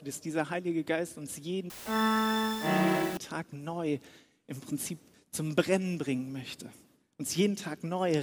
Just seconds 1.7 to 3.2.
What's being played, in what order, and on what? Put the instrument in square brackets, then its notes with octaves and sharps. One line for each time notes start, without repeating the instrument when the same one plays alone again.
[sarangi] A3 [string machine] A6
[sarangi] D#3 [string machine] F#3 E4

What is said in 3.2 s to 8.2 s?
Tag neu im Prinzip zum Brennen bringen möchte, uns jeden Tag neu